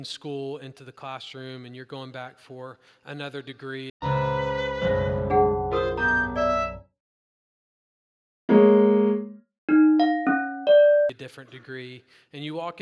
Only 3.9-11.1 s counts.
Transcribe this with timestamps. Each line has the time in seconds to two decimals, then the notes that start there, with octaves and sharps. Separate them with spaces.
4.02 C#2 B4 C5 A#5
4.82 B1 F#2 G3 G#3 C#4 C5 A#6
5.30 D4 G#4 F#5 A5
5.72 F4 F#4 A#4 C5 D#6
5.97 B3 G4 A#5 D#6 G6
6.36 D5 E5
8.49 G#3 A#3 C#5
9.69 D#4
10.00 F5
10.27 C#4
10.67 D5